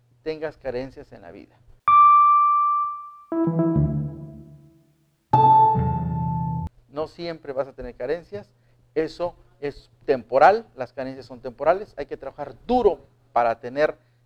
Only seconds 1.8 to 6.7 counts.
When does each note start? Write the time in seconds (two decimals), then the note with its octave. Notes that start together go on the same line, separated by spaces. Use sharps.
1.88 D6
3.32 E4
3.47 E3
3.59 E4
3.76 D2
5.33 C3 A5
5.75 E2 C3 F#3